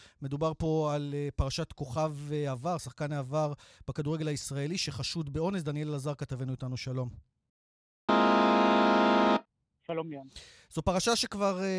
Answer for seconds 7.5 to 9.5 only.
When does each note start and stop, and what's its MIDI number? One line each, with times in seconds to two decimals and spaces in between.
8.09 9.36 56
8.09 9.36 58
8.09 9.36 60
8.09 9.36 64
8.09 9.36 65
8.09 9.36 75